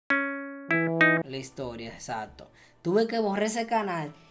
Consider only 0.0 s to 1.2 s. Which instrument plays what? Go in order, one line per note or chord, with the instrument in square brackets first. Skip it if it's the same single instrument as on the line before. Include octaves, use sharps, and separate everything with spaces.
[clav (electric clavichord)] C#4
[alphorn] E3 [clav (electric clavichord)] E4
[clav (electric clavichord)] D#4